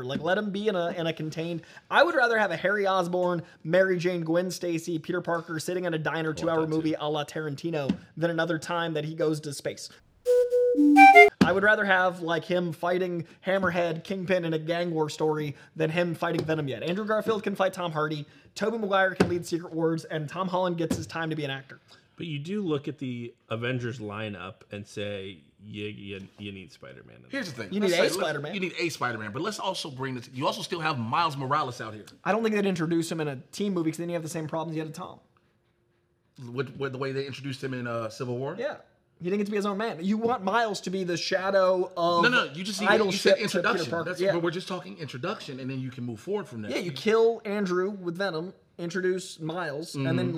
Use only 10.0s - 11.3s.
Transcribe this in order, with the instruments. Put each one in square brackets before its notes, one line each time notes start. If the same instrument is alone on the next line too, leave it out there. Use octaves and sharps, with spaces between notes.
[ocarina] B4
B4
D4
[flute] G5
[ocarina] G#4 [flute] F5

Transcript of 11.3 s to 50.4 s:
I would rather have like him fighting Hammerhead, Kingpin in a gang war story than him fighting Venom yet. Andrew Garfield can fight Tom Hardy. Tobey Maguire can lead Secret Wars, and Tom Holland gets his time to be an actor. But you do look at the Avengers lineup and say, you, you, you need Spider-Man. Here's the thing. You Let's need say- a Spider-Man. You need a Spider-Man, but let's also bring this. You also still have Miles Morales out here. I don't think they'd introduce him in a team movie because then you have the same problems you had to Tom. with, with the way they introduced him in uh, Civil War. Yeah. He didn't get to be his own man. You want Miles to be the shadow of No, no, you just need, you idolship said to Peter introduction. Parker. That's, yeah. But we're just talking introduction, and then you can move forward from there. yeah, you kill Andrew with Venom, introduce Miles, and then Mm-hmm.